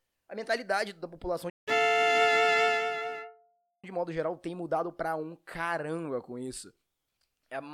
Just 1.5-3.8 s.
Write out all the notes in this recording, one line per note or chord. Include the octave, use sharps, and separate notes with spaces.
A4 F5